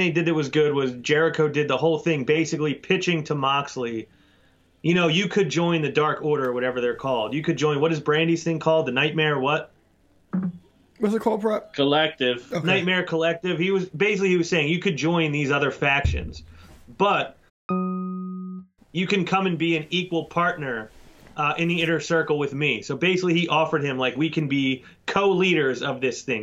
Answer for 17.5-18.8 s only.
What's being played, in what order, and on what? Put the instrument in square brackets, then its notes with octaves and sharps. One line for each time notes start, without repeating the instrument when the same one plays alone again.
[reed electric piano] F#3 D#6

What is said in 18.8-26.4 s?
you can come and be an equal partner uh, in the inner circle with me. So basically, he offered him like we can be co-leaders of this thing.